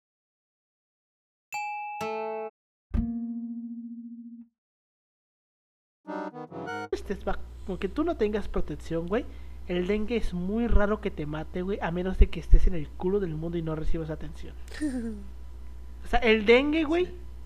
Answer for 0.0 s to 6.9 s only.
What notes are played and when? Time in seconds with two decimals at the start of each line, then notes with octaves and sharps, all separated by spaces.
1.53 G#5 E7
2.01 A3
2.94 A#3 B3
6.07 F#3 G3 D4 D#4
6.33 D#3 B3
6.50 G2 C#3 E3 F#3
6.67 G#2 A#4 F#5 F#6